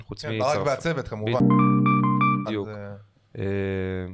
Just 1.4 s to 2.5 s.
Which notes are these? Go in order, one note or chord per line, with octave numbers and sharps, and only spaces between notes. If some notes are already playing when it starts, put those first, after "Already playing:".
Already playing: C3 G3 A#3 D4
C6
D6
D6
C6
D6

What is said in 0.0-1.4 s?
חוץ כן, מצרף. ברק והצוות כמובן.